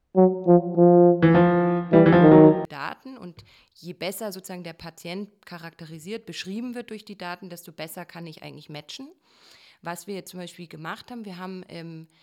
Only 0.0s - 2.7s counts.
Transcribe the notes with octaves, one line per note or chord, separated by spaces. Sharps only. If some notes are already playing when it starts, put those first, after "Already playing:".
F#3
F3
F3
E3
F3
E3 G3
E3
F3
D#3
F#3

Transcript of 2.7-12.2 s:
Daten und je besser sozusagen der Patient charakterisiert, beschrieben wird durch die Daten, desto besser kann ich eigentlich matchen. Was wir jetzt zum Beispiel gemacht haben, wir haben ähm,